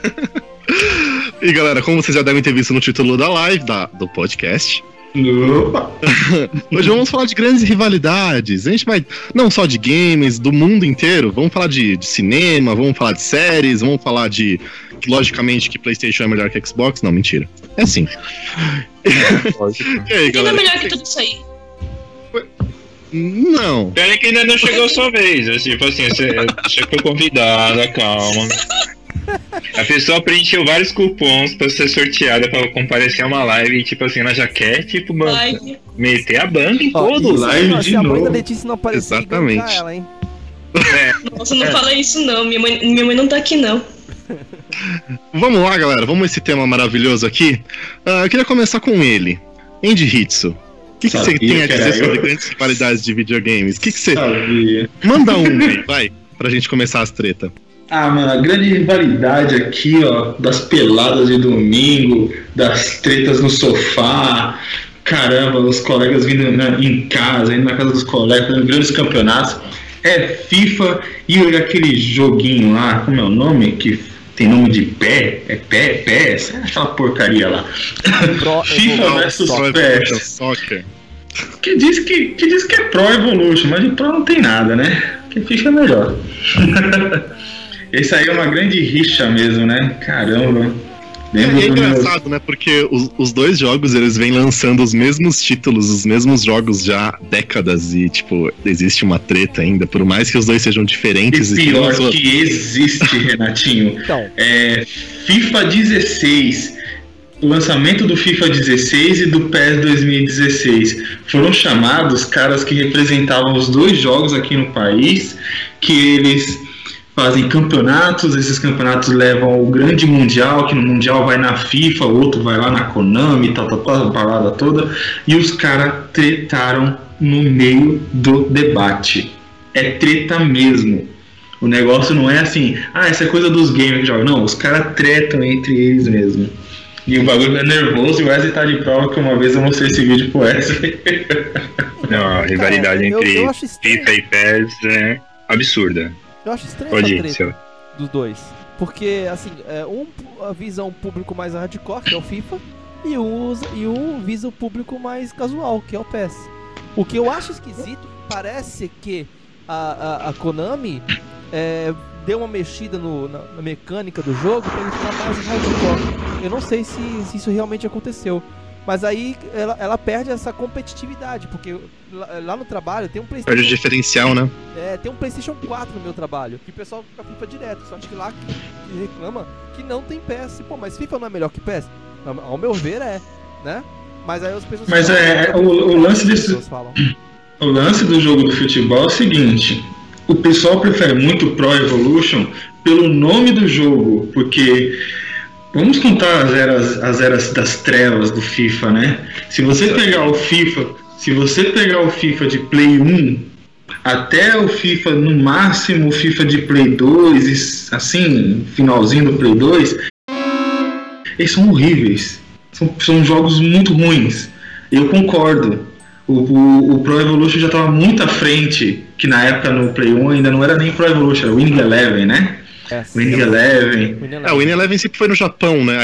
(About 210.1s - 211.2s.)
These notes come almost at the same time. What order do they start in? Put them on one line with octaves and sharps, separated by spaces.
C4 C#4 E4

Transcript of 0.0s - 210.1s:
E galera, como vocês já devem ter visto no título da live, da, do podcast. Opa. Hoje vamos falar de grandes rivalidades. A gente vai não só de games, do mundo inteiro. Vamos falar de, de cinema, vamos falar de séries, vamos falar de. Que, logicamente que PlayStation é melhor que Xbox. Não, mentira. É assim. e aí, galera? é melhor que tudo isso aí? Não. Peraí que ainda não chegou a sua vez. Assim, tipo assim, você, você foi convidada, calma. A pessoa preencheu vários cupons pra ser sorteada pra comparecer a uma live e, tipo assim, ela já quer, tipo, mano, meter a banda em Ó, todo live de se novo. a mãe da Letícia não aparecer, Exatamente. ela, hein? É. Nossa, não é. fala isso não, minha mãe, minha mãe não tá aqui não. Vamos lá, galera, vamos esse tema maravilhoso aqui. Uh, eu queria começar com ele, Andy Hitsu. O que, que você tem a dizer sobre grandes qualidades de videogames? O que, que você. Sabia. Manda um aí, vai, pra gente começar as tretas. Ah, mano, a grande rivalidade aqui, ó, das peladas de domingo, das tretas no sofá, caramba, os colegas vindo na, em casa, indo na casa dos colegas, fazendo grandes campeonatos, é FIFA e aquele joguinho lá, como é o nome? Que tem nome de pé? É pé? Pé? É aquela porcaria lá. Pro, FIFA versus PES. Soccer. Que diz que, que diz que é Pro Evolution, mas de Pro não tem nada, né? Que FIFA é melhor. Esse aí é uma grande rixa mesmo, né? Caramba. Lembro é, é engraçado, meu... né? Porque os, os, dois jogos eles vêm lançando os mesmos títulos, os mesmos jogos já há décadas e, tipo, existe uma treta ainda, por mais que os dois sejam diferentes. E pior e que existe, Renatinho. então. É, FIFA 16 o lançamento do FIFA 16 e do PES 2016 foram chamados caras que representavam os dois jogos aqui no país, que eles fazem campeonatos, esses campeonatos levam ao grande mundial, que no mundial vai na FIFA, o outro vai lá na Konami, tal, tal, tal, a parada toda, e os caras tretaram no meio do debate. É treta mesmo. O negócio não é assim, ah, essa é coisa dos games que jogam. Não, os caras tretam entre eles mesmo. E o bagulho é nervoso e o Wesley tá de prova que uma vez eu mostrei esse vídeo pro Wesley. Não, a rivalidade entre eu, eu FIFA e PES é absurda. Eu acho estranho essa treta dos dois. Porque, assim, é, um visa um público mais hardcore, que é o FIFA, e um, usa, e um visa o público mais casual, que é o PES. O que eu acho esquisito, parece que a, a, a Konami é, deu uma mexida no, na, na, mecânica do jogo para ele ficar mais hardcore. Eu não sei se, se isso realmente aconteceu. Mas aí ela, ela perde essa competitividade, porque lá, lá, no trabalho tem um PlayStation. Perde o diferencial, né? É, tem um PlayStation 4 no meu trabalho, que o pessoal fica FIFA direto. Só que lá que, que reclama que não tem PS. Pô, mas FIFA não é melhor que PS? Ao meu ver, é, né? Mas aí as pessoas. Mas falam, é, é o, o lance desse. O lance do jogo do futebol é o seguinte: o pessoal prefere muito Pro Evolution pelo nome do jogo, porque Vamos contar as eras, as eras das trevas do FIFA, né? Se você pegar o FIFA, se você pegar o FIFA de Play 1 até o FIFA, no máximo o FIFA de Play 2, assim, finalzinho do Play 2,